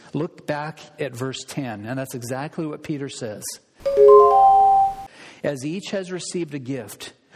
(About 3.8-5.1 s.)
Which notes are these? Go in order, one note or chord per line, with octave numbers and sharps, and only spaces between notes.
C#5
G#4
C6
F5
G5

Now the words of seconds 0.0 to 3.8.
Look back at verse 10, and that's exactly what Peter says.